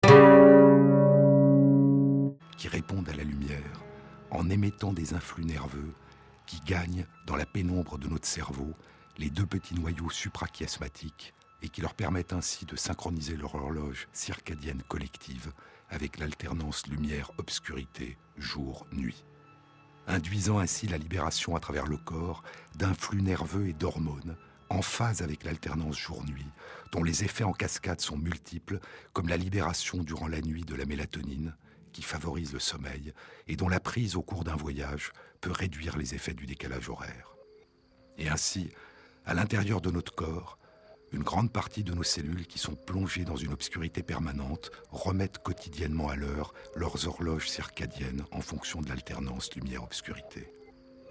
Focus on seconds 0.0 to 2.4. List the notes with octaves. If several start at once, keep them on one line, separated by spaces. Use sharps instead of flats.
C#3 G3